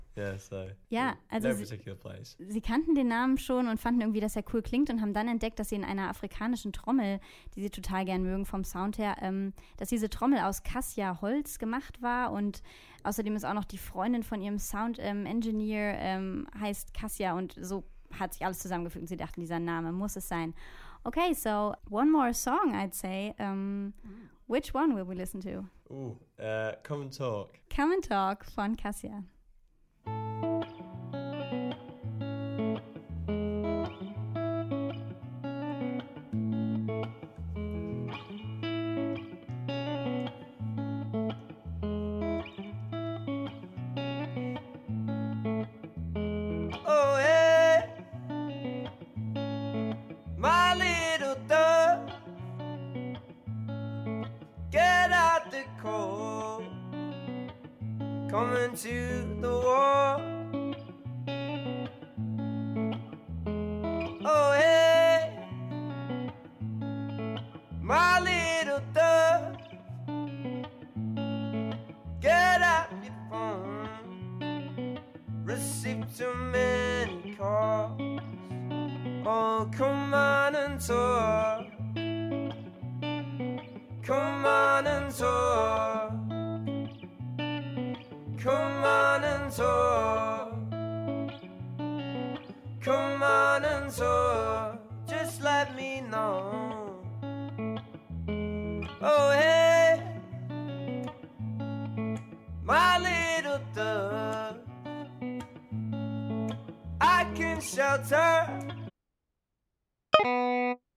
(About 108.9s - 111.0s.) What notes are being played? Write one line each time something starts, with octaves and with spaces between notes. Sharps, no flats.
D#5
G#4
B3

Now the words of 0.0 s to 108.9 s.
yeah, so Ja, also no sie, particular place. sie kannten den Namen schon und fanden irgendwie, dass er cool klingt und haben dann entdeckt, dass sie in einer afrikanischen Trommel, die sie total gern mögen vom Sound her, ähm, dass diese Trommel aus Cassia-Holz gemacht war und außerdem ist auch noch die Freundin von ihrem Sound-Engineer ähm, heißt Cassia und so hat sich alles zusammengefügt und sie dachten, dieser Name muss es sein. Okay, so one more song, I'd say. Um, which one will we listen to? Ooh, uh, come and talk. Come and Talk von Cassia. Received too many calls. Oh, come on and talk. Come on and talk. Shelter